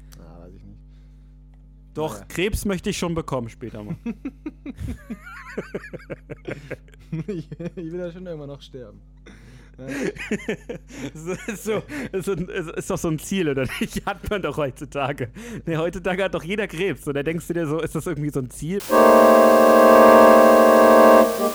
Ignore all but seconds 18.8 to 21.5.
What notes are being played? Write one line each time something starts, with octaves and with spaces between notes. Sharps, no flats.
A3 A#3 D#4 G4 C5 C#5
G#3 A#3 G4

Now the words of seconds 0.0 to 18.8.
Ah, weiß ich nicht. Doch, Naja. Krebs möchte ich schon bekommen später mal. ich, ich will ja schon irgendwann noch sterben. so, ist, so, ist, so, ist, doch so ein Ziel, oder nicht? Hat man doch heutzutage. Nee, heutzutage hat doch jeder Krebs. Und da denkst du dir so, ist das irgendwie so ein Ziel?